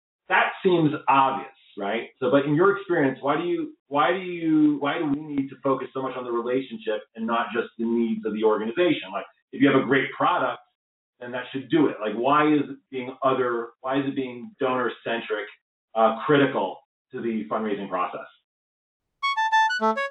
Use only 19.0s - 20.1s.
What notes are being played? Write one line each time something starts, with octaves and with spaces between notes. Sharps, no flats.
C#6
A5
A5
F#6
A3
C#5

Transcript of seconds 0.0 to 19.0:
that seems obvious, right? So, but in your experience, why do you, why do you, why do we need to focus so much on the relationship and not just the needs of the organization? Like, if you have a great product, then that should do it. Like, why is it being other, why is it being donor centric uh, critical to the fundraising process?